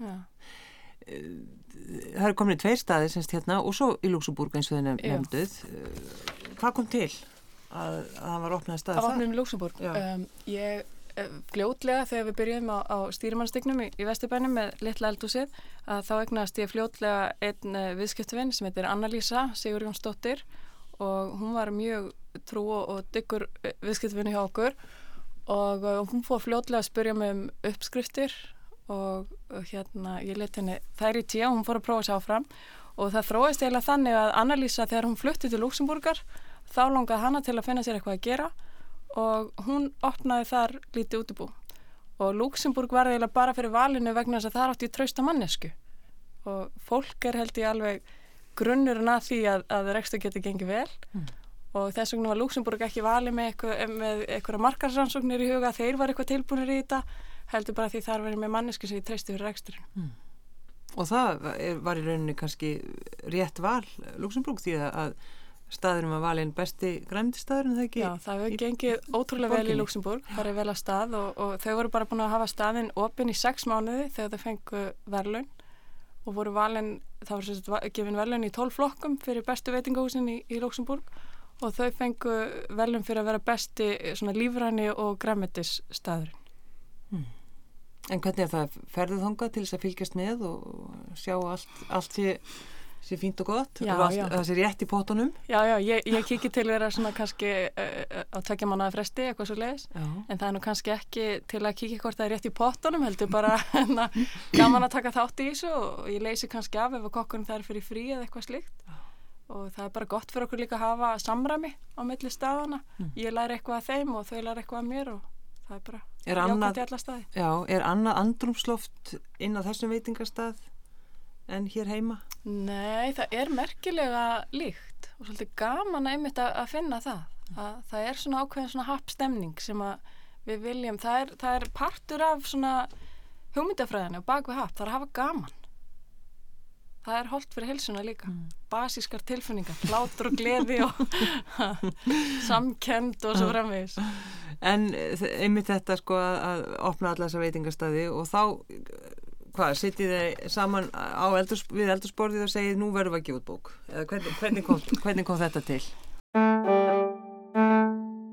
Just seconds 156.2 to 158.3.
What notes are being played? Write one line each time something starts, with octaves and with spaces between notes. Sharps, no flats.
A3
G3
A3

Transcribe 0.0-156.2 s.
Já. Það eru komin tveir staðir semst hérna og svo í Luxemburg eins og Já. nefnduð. Eh, Hvað kom til að, að það var opnaði staði Af það? opnum í Luxemburg. Já. Um, ég eh, fljótlega þegar við byrjuðum á, á stýrimannsstygnum í, í Vesturbænum með litla eldúsið að þá eignast ég fljótlega einn uh, viðskiptvinn sem heitir Anna-Lísa Sigur Jónsdóttir og hún var mjög trú og, og dyggur viðskiptvinni hjá okkur og hún fór fljótlega að spyrja mig um uppskriftir og hérna ég let henni þær í tíu og hún fór að prófa sér áfram og það þróist eiginlega þannig að Anna-Lísa þegar hún flutti til Luxemburgar þá langaði hana til að finna sér eitthvað að gera og hún opnaði þar lítið útibú. Og Luxemburg var eiginlega bara fyrir valinu vegna þess að það átti trausta mannesku og fólk er held ég alveg grunnurinn að því að, að rekstur getur gengið vel. Og þess vegna var Luxemburg ekki valið með, eitthvað, eitthvað markarsrannsóknir í huga þeir var eitthvað tilbúinir í þetta heldur bara því þar verið með mannesku sem ég treysti fyrir reksturinn. Og það var í rauninni kannski rétt val Luxemburg því að staðurum var valinn besti græmdistæðurinn það ekki? Já, það hefur gengið ótrúlega vel í? Luxemburg, það er vel að stað og, og þau voru bara búin að hafa staðinn opinn í sex mánuði þegar þau fengu verðlaun og voru valin, það voru sérst gefin verðlaun í tólf flokkum fyrir bestu veitingahúsin í, í Luxemburg og þau fengu verðlaun fyrir að vera besti eh, svona lífræni og græmetis staðurinn. En hvernig er það? Ferðu þangað til þess að fylgjast með og sjá að allt, allt sé, sé fínt og gott? Já, og allt, já. það sé rétt í pótunum? Já, já, ég, ég kiki til vera svona kannski uh, á tvekja mánuða fresti, eitthvað svo leiðis. En það er nú kannski ekki til að kíkja hvort það er rétt í pottunum, heldur bara hérna, gaman að taka þátt í þessu og ég leysi kannski af ef kokkurinn það er fyrir frí eða eitthvað slíkt. Og það er bara gott fyrir okkur líka að hafa samræmi á milli staðana. Ég læri eitthvað að þeim og þau læri eitthvað að mér og það er bara annað- í alla staði. Já, er annað andrumsloft inn á þessum veitingastað en hér heima? Nei, það er merkilega líkt og svolítið gaman einmitt að, að finna það. að það er svona ákveðin svona happ stemning sem við viljum, það er, það er partur af svona hugmyndafræðinu og bakvið happ, það er að hafa gaman það er holdt fyrir helsuna líka basískar tilfinningar, hlátur og gleði og samkend og svo framvegis En einmitt þetta sko að, opna alla þessa veitingastæði og þá hvað, sittið þið saman á eldurs, við eldursporðið og segið nú verðum við að gefa út bók? Eða hvernig, hvernig, kom, hvernig kom þetta til?